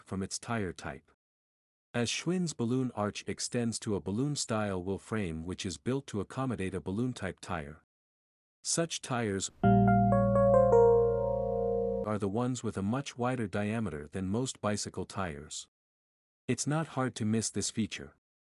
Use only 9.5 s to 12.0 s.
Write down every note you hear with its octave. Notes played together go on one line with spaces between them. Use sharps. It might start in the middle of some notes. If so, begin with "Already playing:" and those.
A#1 A#2 G3 F5
F5
C#5
C#5
C5
A#4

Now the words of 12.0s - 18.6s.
are the ones with a much wider diameter than most bicycle tires. It's not hard to miss this feature.